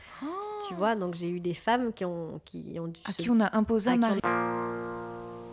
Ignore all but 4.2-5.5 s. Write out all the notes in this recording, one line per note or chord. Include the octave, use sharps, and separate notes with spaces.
A#2 F3 A#3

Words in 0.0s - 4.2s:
Oh. Tu vois, donc j'ai eu des femmes qui ont, qui ont dû. À qui on a imposé un mari.